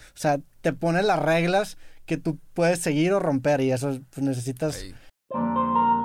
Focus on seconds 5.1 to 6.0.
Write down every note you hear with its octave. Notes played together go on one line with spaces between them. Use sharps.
C5
F2 D3 G3 A#3 D5
C5
A#4